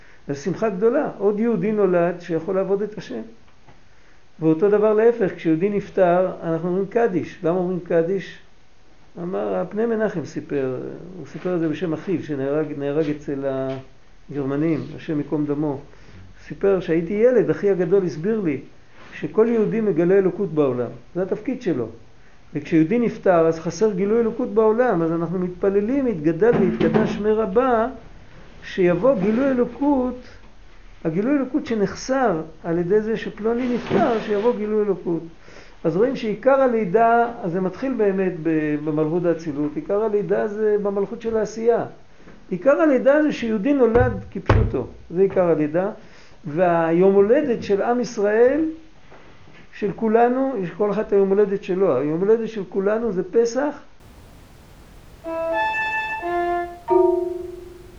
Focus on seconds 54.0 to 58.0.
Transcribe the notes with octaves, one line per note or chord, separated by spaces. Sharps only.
E4
A5
F4
F4 F#4 E5 F5 A#5